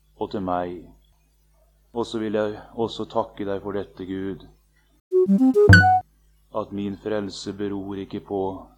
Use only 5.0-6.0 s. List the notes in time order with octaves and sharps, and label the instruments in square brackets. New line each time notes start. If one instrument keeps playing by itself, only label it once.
[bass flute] F#4
G3
C4
G#4
[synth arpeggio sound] G2 F#6 [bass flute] F3
[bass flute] F#5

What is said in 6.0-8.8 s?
at min frelse beror ikke på